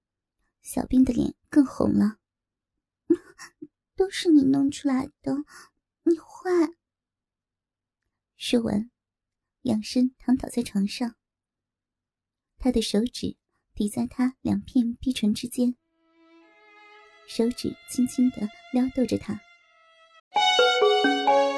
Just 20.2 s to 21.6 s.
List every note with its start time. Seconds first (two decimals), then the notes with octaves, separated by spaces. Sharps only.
20.36 F#5 G#5
20.59 B4
20.82 G#4 F#5
21.04 C#4
21.26 C#5 G#5